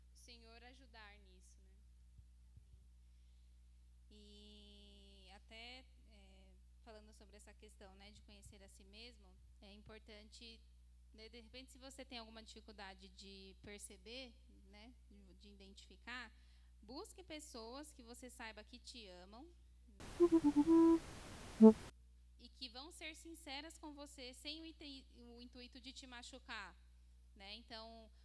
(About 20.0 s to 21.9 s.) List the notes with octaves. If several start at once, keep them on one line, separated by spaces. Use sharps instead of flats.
F4
E4
D4
D4
E4
A3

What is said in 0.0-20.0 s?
o Senhor ajudar nisso, né? E até é, falando sobre essa questão, né, de conhecer a si mesmo, é importante, né, de repente, se você tem alguma dificuldade de perceber, né, de, de identificar, busque pessoas que você saiba que te amam,